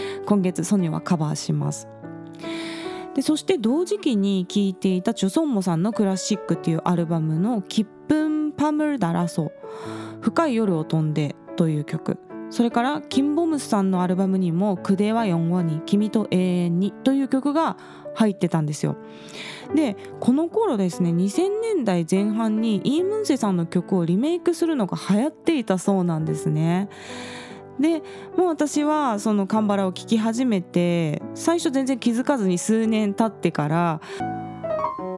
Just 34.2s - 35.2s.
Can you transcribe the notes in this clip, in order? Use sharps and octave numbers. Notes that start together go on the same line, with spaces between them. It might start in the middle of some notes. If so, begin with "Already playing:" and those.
Already playing: A1 A2 E3 C4 F#5
E5
D#5
C#6
C6
F#3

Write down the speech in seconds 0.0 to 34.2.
今月ソニーはカバーします。でそして同時期に聴いていたチョソンモさんの「クラシック」っていうアルバムの「キップン・パムルダラソ」「深い夜を飛んで」という曲。それからキンボムスさんのアルバムにも「クデは4話に君と永遠に」という曲が 入ってたんですよ。でこの頃ですね2000年代前半にイー・ムンセさんの曲をリメイクするのが流行っていたそうなんですね。でもう私はそのカンバラを聴き始めて最初全然気づかずに数年経ってから、